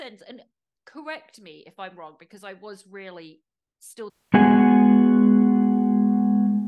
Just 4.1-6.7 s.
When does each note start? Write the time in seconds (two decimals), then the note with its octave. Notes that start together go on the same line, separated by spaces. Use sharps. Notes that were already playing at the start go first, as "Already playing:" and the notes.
4.34 G#3 B3 F#4 G#4 G#5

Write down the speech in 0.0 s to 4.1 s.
ends and correct me if i'm wrong because i was really still